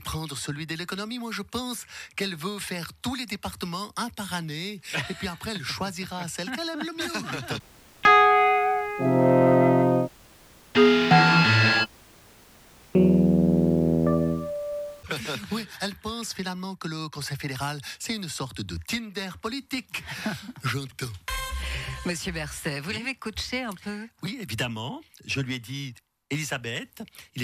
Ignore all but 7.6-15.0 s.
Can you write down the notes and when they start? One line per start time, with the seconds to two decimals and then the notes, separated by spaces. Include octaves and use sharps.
8.05 G#4 F#5
9.01 C3 F3 D#4 E5
10.75 E3 B3 G#4 F5 D#6
11.11 F#2 E3 F#5 A5 F6 G#6
11.45 A2 G3 G#3
12.95 E2 F#3
14.07 D5